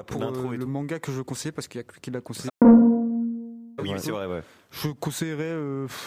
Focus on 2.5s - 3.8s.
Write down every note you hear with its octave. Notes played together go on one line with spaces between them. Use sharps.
A#3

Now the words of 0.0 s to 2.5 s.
a pour euh, le manga que je conseillais, parce qu'il y a qui l'a conseillé.